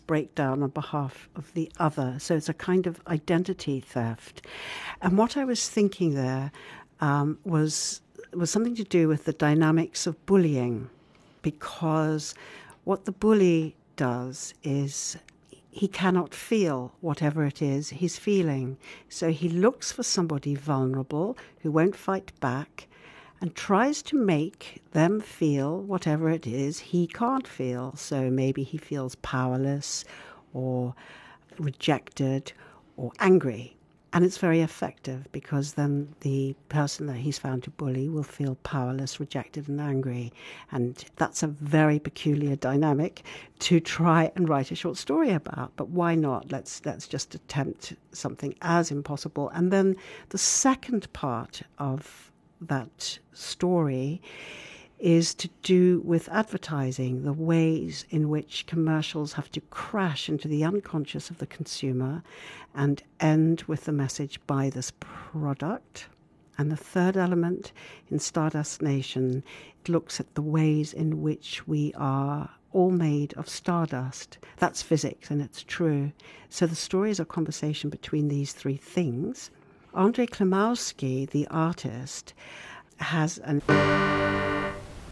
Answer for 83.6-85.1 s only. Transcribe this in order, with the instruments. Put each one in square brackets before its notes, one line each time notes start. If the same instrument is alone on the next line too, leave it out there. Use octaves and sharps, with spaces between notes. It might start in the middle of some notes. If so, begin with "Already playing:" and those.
[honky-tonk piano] G2 D3